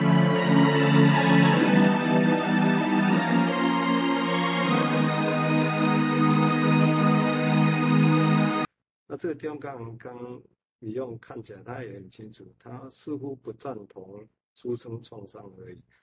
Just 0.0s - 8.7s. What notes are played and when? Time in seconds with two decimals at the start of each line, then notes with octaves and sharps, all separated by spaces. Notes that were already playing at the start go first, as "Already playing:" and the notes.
Already playing: D3 F3 A3 C#4 B5
0.31 A#5
0.70 A5
1.10 G#5
1.48 E3 G3 B3 D#4 A5
3.05 F3 A#3 C#4 A#5
3.44 C6
3.84 C6
4.23 C#6
4.62 D#3 G#3 B3 D#4 D#6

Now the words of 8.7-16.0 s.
那这个地方刚刚你用看起来他也很清楚，他似乎不赞同出生创伤而已。